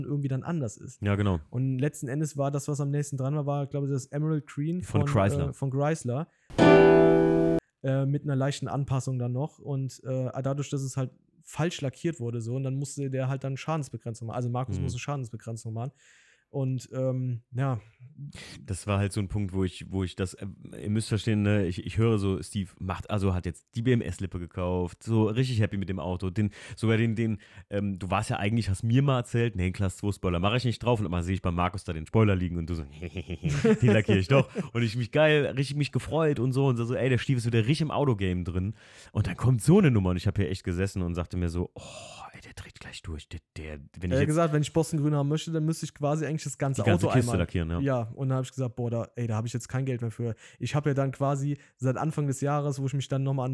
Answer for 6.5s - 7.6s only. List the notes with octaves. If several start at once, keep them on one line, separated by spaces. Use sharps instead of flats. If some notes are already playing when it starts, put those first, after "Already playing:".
E3 B3 D4 G4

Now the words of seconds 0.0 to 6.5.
irgendwie dann anders ist. Ja, genau. Und letzten Endes war das, was am nächsten dran war, war, glaube ich, das Emerald Green Von Chrysler. Äh, von Chrysler